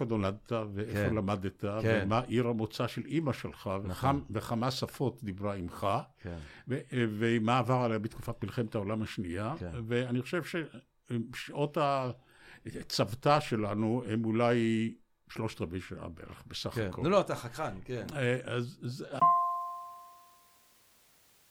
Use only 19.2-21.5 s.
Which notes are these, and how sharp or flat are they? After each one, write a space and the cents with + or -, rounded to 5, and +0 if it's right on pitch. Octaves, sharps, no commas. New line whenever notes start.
F5 +0 C6 +0